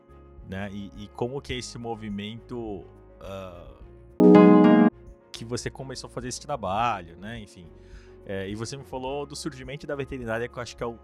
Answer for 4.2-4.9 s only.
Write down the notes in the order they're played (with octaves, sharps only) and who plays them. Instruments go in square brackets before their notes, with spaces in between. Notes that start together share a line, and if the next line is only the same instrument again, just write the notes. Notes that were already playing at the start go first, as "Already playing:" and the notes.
Already playing: [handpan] F#3 B3 D#4 G#4
[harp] G#3
A#3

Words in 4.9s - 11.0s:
que você começou a fazer esse trabalho, né? Enfim, é, e você me falou do surgimento da veterinária, que eu acho que é um,